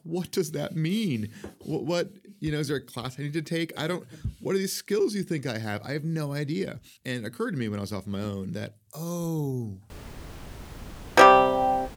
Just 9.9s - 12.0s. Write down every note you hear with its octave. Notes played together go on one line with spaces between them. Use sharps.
C3 G3 G4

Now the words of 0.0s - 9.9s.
what does that mean? What, what, you know is there a class i need to take? I don't what are these skills you think i have? I have no idea. And it occurred to me when i was off my own that oh